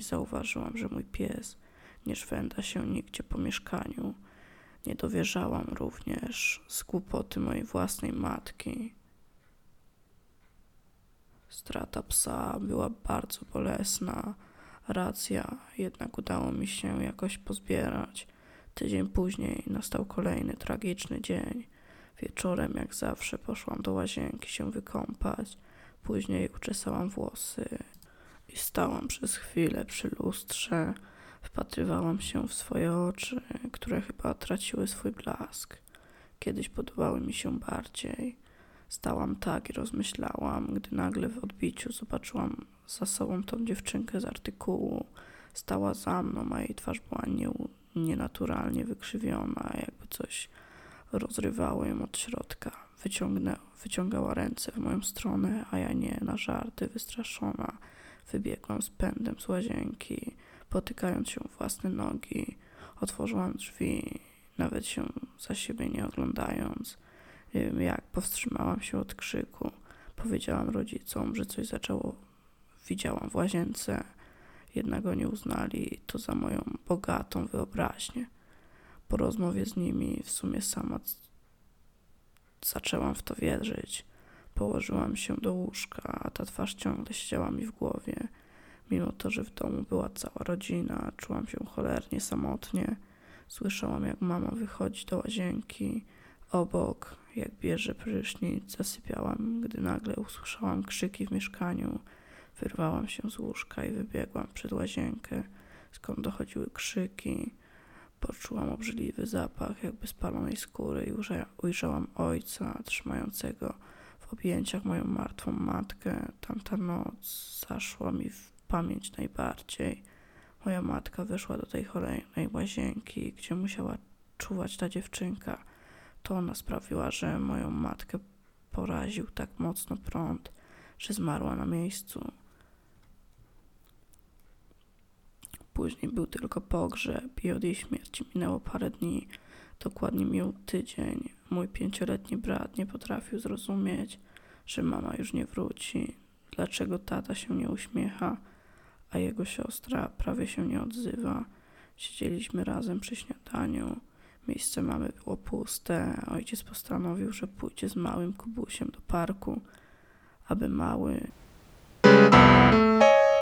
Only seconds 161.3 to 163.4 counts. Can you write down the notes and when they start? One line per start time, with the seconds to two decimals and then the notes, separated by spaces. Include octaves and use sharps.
162.04 C#3 G3 G#3 B4
162.32 C2 F2 B3 B5 E6
162.72 A3
163.00 C#5 D#5 G#5